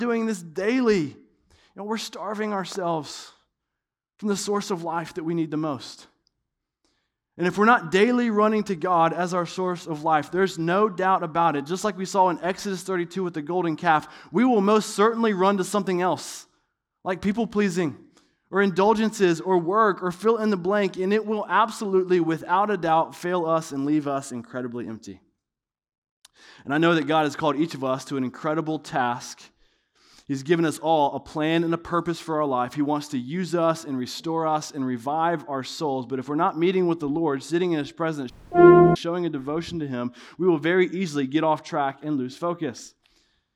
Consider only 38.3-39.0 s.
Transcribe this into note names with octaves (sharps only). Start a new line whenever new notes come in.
E2 E3 G#3 F4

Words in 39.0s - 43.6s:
showing a devotion to Him, we will very easily get off track and lose focus.